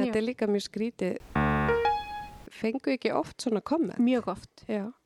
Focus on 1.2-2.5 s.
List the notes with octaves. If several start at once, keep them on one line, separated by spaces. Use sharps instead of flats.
D2
A#4
G#5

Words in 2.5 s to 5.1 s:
Fengu ekki oft svona komment? mjög oft Já.